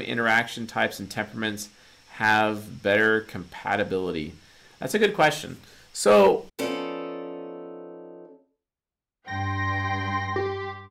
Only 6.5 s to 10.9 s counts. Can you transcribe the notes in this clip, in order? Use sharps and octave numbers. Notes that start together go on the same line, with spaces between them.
F3 B3 C#4 D#4 A4 D5
G2 G5 C6 A#6
G4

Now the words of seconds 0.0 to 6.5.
interaction types and temperaments have better compatibility? That's a good question. So